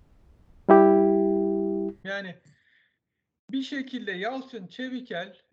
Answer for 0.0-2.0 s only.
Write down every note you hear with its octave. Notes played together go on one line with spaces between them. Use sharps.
G3 E4 G4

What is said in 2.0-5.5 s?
Yani bir şekilde Yalçın Çevikel